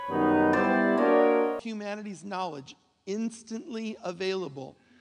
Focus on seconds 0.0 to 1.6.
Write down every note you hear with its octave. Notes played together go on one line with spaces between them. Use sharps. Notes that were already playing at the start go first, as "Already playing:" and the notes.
Already playing: B4 C#5
F#2 D#3 G3 B3 D#4
G3 B3 E4 C5 D5
A#3 D4 F#4 A#4 C#5 D#5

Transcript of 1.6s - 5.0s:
humanity's knowledge instantly available